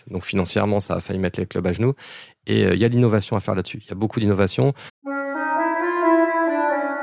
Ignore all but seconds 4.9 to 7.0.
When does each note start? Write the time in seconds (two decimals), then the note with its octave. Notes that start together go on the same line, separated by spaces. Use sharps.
5.05 C#4
5.34 D#4
5.57 E4
5.72 E4
5.80 F4
6.02 E4
6.25 E4
6.47 D4
6.70 C#4